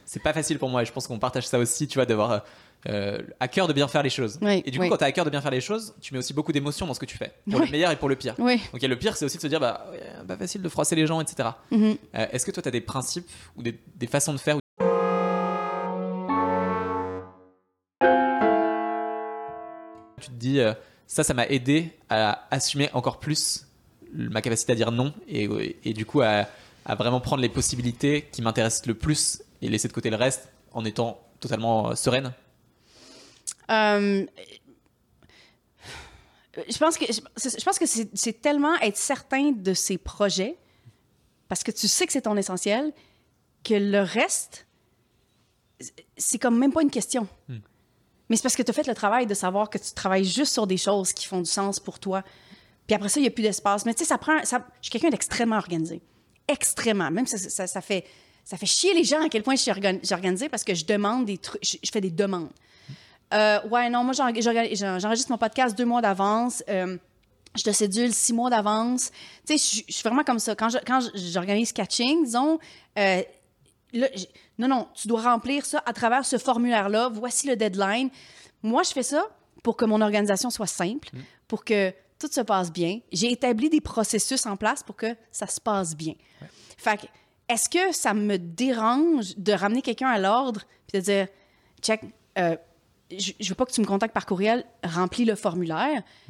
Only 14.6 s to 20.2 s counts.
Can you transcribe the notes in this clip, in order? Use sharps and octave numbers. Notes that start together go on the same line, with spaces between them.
F3 F#3 G#4 A#4 C5
F#2 A3 C#4 A5 C#6
C4 F4 F#4 G#5 G6
A3 E4 F5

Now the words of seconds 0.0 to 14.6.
C'est pas facile pour moi et je pense qu'on partage ça aussi, tu vois, d'avoir euh, à cœur de bien faire les choses. Oui, et du coup, oui. quand tu as à cœur de bien faire les choses, tu mets aussi beaucoup d'émotions dans ce que tu fais, pour Oui. le meilleur et pour le pire. Donc, il y a le pire, c'est aussi de se dire, bah, pas facile de froisser les gens, etc. Mhm. Euh, Est-ce que toi, tu as des principes ou des, des façons de faire où